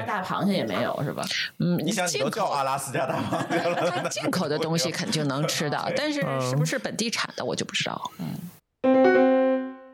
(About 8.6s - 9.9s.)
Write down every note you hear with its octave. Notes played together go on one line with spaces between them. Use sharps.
C4
C4
F#4
C4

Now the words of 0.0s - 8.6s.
大螃蟹也没有是吧？嗯，你想都叫阿拉斯加大螃蟹了。它进口的东西肯定能吃到， 但是是不是本地产的我就不知道。嗯